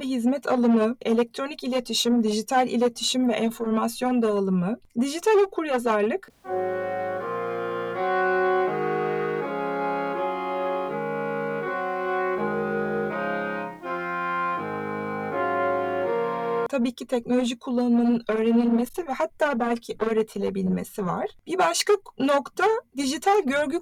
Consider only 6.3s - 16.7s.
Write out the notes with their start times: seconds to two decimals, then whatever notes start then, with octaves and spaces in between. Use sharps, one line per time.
6.45 G#2 F#3 C4 F#4
7.19 A#2 F3 C4 F4
7.93 F#3 C4 F#4
8.66 D#3 G#3 D#4 F#4
9.40 F3 G#3 C#4 G#4
10.14 F#3 C#4 F4 G#4
10.87 D#3 G#3 C#4
11.61 F#3 C4 F#4
12.35 F#2 D#3 G#3
13.08 C#3 F3 G#3 D#4
13.82 F3 C4 F4
14.56 G#2 D#3 G#3 C4
15.30 G#2 F#3 C#4 F4
16.03 C#3 F3 A#3 F4 A#4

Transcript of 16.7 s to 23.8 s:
tabii ki teknoloji kullanımının öğrenilmesi ve hatta belki öğretilebilmesi var. Bir başka nokta dijital görgü